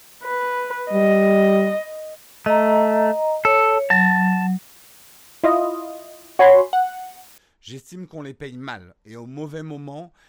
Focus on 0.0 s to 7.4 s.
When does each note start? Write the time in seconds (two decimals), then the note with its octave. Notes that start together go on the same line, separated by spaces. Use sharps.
0.24 B4
0.92 G3 D#5
2.46 A3 D#5 A#5
3.45 A4 C#5
3.90 F#3 A5
5.43 E4 F4 D#5
6.39 F#4 C#5 G#5 B5 C6
6.73 F#5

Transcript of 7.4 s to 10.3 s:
j'estime qu'on les paye mal et au mauvais moment